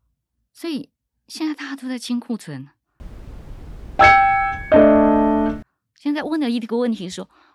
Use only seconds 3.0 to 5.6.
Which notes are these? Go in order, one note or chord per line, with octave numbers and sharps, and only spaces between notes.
G5 E6 G#6 C#7
A3 D4 D#5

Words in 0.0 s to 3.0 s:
所以。现在大家都在清库存，